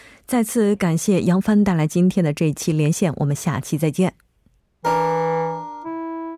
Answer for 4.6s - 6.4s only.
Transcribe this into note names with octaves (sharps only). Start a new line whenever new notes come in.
E3 D4 A#4
E4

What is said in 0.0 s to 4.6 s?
再次感谢杨帆带来今天的这一期连线，我们下期再见。